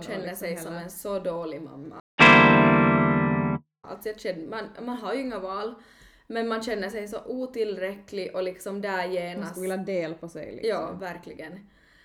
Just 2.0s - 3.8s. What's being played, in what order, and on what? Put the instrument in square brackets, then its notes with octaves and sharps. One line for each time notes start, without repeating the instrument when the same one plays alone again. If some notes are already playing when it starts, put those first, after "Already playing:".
[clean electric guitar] E2 D3 G3 A#3 E4 C5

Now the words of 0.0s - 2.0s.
och känner liksom sig som hela- en så dålig mamma.